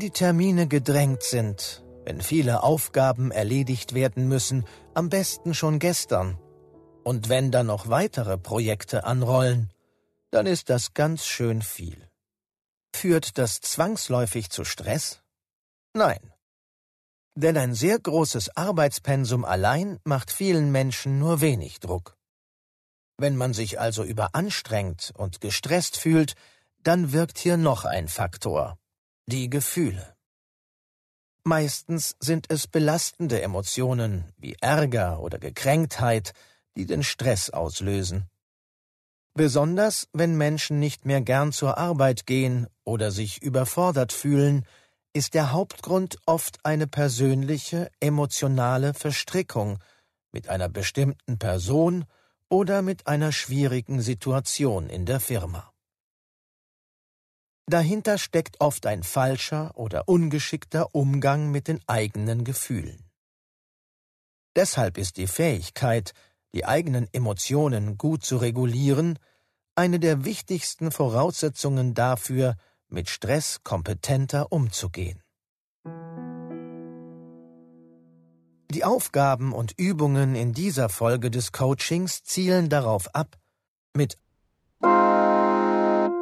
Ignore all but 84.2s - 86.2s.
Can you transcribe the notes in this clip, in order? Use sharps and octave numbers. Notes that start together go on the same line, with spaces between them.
G#3 C4 D#4 F4 C5 F5